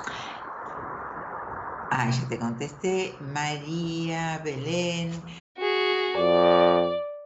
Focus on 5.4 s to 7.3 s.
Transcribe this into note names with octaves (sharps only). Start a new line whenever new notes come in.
F#4 G#4
F2 D5